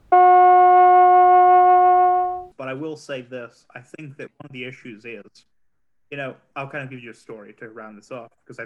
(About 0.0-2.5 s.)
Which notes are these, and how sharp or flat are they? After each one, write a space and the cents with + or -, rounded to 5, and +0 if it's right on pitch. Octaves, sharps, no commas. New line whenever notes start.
F#4 -35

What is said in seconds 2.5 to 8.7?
But I will say this: I think that one of the issues is, you know, I'll kind of give you a story to round this off because I